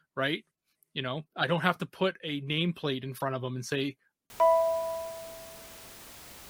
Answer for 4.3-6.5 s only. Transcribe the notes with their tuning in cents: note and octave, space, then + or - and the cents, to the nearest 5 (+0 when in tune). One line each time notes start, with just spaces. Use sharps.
E5 +0 B5 +0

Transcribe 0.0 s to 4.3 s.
right? You know i don't have to put a nameplate in front of him and say